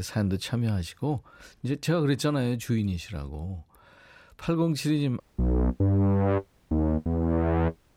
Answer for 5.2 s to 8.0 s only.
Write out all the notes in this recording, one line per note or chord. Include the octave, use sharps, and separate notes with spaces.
B1
G2
D#2
E2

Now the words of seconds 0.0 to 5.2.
사연도 참여하시고, 이제 제가 그랬잖아요. 주인이시라고. 8072님,